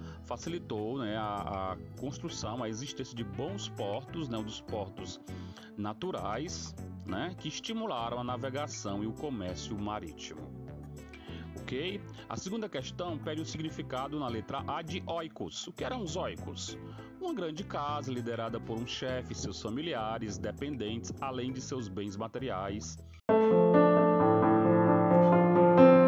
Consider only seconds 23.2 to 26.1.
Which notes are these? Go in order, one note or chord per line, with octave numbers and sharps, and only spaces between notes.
A3
F3
D4
A3
A2
A2
F3
D4
F3
F4
F3
C4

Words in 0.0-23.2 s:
facilitou né, a, a, construção, a existência de bons portos, né, dos portos naturais, né, que estimularam a navegação e o comércio marítimo. Ok? A segunda questão pede o significado na letra A de oikos. O que eram os oikos? Uma grande casa liderada por um chefe, seus familiares, dependentes, além de seus bens materiais,